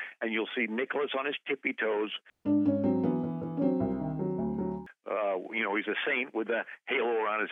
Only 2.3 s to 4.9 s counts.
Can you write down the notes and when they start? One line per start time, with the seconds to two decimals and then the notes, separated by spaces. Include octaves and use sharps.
2.45 G#2 D4
2.65 G#2 C#4
2.84 F#3 C4
3.04 E3 B3
3.23 E3
3.42 E3
3.57 C#4
3.61 F#3 C4
3.80 C2
4.00 D#3
4.19 F#3
4.38 D2
4.58 F#3